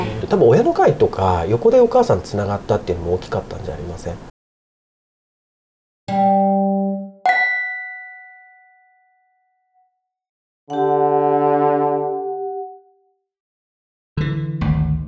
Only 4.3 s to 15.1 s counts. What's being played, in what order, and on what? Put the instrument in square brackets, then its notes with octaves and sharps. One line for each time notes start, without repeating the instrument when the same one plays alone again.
[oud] G3
[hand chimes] F#5 B6
[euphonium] D3 [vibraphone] G4 F#5
[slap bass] D3 E3
G#1 D2